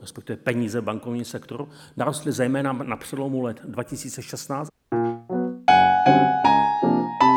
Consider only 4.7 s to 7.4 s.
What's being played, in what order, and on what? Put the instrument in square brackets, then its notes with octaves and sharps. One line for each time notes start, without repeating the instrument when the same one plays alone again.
[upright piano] A#2
F#3 B3
[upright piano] F#1 [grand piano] F#5 G#5
[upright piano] F#2 D3 G3 C4 [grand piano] F#5 G#5
[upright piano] C#2 [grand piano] G#5 A#5
[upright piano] C3 F3 A#3 D4
[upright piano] C3 [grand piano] A5 B5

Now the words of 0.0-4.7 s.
respektive peníze bankovního sektoru, narostly zejména na přelomu let 2016